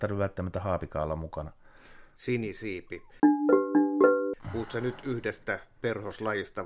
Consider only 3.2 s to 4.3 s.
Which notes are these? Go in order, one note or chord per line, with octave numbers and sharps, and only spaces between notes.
D4
G4 B4
D4
G4 B4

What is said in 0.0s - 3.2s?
tarvitse välttämättä haapikaalla mukana. Sinisiipi.